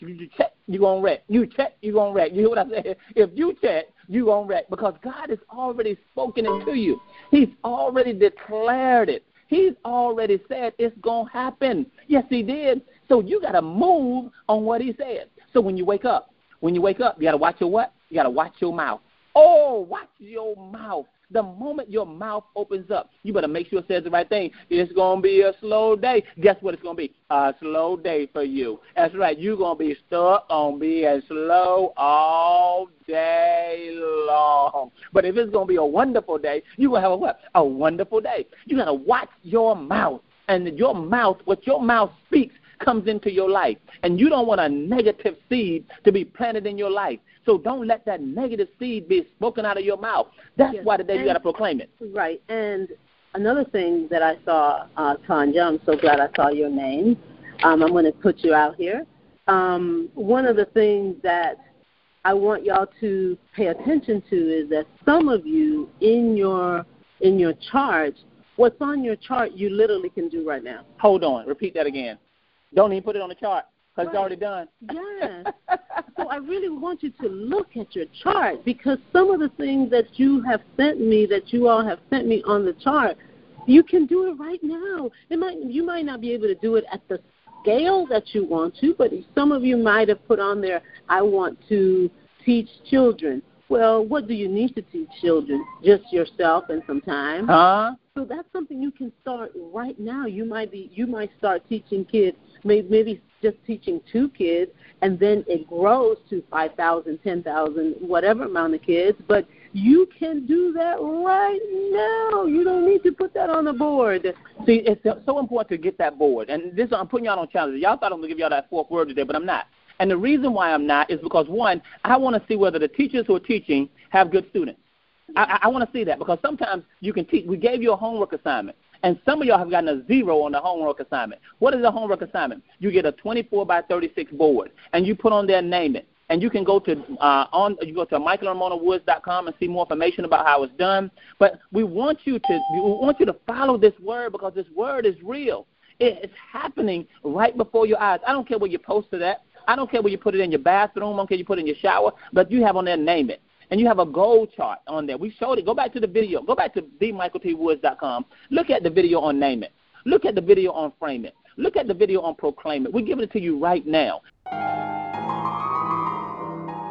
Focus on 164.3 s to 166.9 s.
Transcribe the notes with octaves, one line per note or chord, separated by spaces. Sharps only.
F#5
G#2 D#3 F5 G5
G#5
G5 A5
A2 E3 G#5 A#5
A#5 C6
C6 D6
C#6 D#6
G#2 E3 B5 C#6
D#6
C6 D6
A#5 C6
G2 E3
G#5 A#5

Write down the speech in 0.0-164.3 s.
You check, you're going to wreck. You check, you're going to wreck. You hear what I said? If you check, you're going to wreck because God has already spoken it to you. He's already declared it. He's already said it's going to happen. Yes, he did. So you got to move on what he said. So when you wake up, when you wake up, you got to watch your what? You got to watch your mouth. Oh, watch your mouth. The moment your mouth opens up, you better make sure it says the right thing. It's going to be a slow day. Guess what it's going to be? A slow day for you. That's right. You're going to be stuck on being slow all day long. But if it's going to be a wonderful day, you're going to have a what? A wonderful day. You got to watch your mouth. And your mouth, what your mouth speaks, comes into your life. And you don't want a negative seed to be planted in your life. So don't let that negative seed be spoken out of your mouth. That's Yes. why today you And- got to proclaim it. Right. And another thing that I saw, uh, Tanya, I'm so glad I saw your name. Um, I'm going to put you out here. Um, one of the things that I want y'all to pay attention to is that some of you in your in your chart, what's on your chart, you literally can do right now. Hold on. Repeat that again. Don't even put it on the chart because it's already done. Yes. so I really want you to look at your chart because some of the things that you have sent me, that you all have sent me on the chart, you can do it right now. It might you might not be able to do it at the scale that you want to, but some of you might have put on there, I want to teach children. Well, what do you need to teach children? Just yourself and some time. Huh? So that's something you can start right now. You might be you might start teaching kids, maybe, just teaching two kids, and then it grows to five thousand, ten thousand, whatever amount of kids. But you can do that right now. You don't need to put that on the board. See, it's so- important to get that board. And this, I'm putting y'all on challenge. Y'all thought I'm going to give y'all that fourth word today, but I'm not. And the reason why I'm not is because, one, I want to see whether the teachers who are teaching have good students. I, I want to see that because sometimes you can teach. We gave you a homework assignment, and some of y'all have gotten a zero on the homework assignment. What is a homework assignment? You get a 24 by 36 board, and you put on there, name it. And you can go to uh, on you go to michaelandramonawoods.com and see more information about how it's done. But we want you to we want you to follow this word because this word is real. It is happening right before your eyes. I don't care where you post it at. I don't care where you put it in your bathroom. I don't care you put it in your shower. But you have on there, name it. And you have a goal chart on there. We showed it. Go back to the video. Go back to themichaeltwoods.com. Look at the video on name it. Look at the video on frame it. Look at the video on proclaim it. We're giving it to you right now.